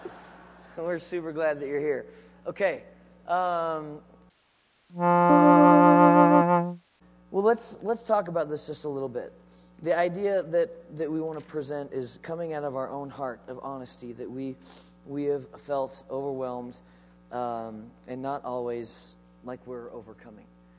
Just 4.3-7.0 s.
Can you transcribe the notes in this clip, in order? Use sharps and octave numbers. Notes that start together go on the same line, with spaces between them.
F3
D4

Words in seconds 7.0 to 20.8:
well, let's let's talk about this just a little bit. The idea that that we want to present is coming out of our own heart of honesty that we we have felt overwhelmed um, and not always like we're overcoming,